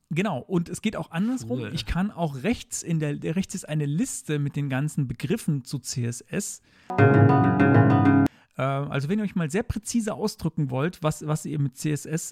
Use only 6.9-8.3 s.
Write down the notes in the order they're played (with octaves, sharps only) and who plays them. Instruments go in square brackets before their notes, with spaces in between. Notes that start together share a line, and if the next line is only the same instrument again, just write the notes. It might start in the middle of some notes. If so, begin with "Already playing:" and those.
Already playing: [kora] F#3 B3
[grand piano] A#2 [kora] C#3
[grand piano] G#2
[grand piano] A#2 [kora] E3
[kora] B3
[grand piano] F#2 [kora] C#3
[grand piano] G#2 [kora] C#3
[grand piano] A#2 [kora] E3
[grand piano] G#2
[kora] B3
C#3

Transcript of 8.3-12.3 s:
Äh, Also wenn ihr euch mal sehr präzise ausdrücken wollt, was, was ihr mit CSS,